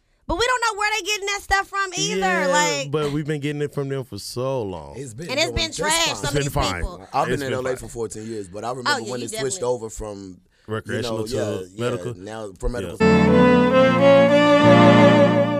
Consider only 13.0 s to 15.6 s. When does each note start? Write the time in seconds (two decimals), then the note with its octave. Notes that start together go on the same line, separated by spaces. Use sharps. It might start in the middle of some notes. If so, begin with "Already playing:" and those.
Already playing: F2 D3 F#3 A3 A4
13.30 B3 B4
13.73 A#2 F3 A#3 C4 C5
14.02 C#4 C#5
14.30 D4 D5
14.59 A#2 F3 G#3